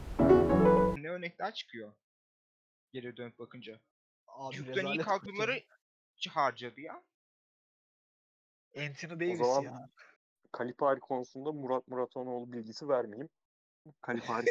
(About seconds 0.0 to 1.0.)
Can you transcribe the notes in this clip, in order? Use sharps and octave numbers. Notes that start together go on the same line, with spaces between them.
E2 C#3 E3 E4
F#4
F#2 E3 C#5
A4
B4
B4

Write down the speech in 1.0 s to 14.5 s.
ne örnekler çıkıyor. Geri dönüp bakınca. Abi Türk'ten iyi rezalet kadroları harcadı ya. Anthony Davis zaman- ya. Calipari konusunda Murat Muratanoğlu bilgisi vermeyeyim. Calipari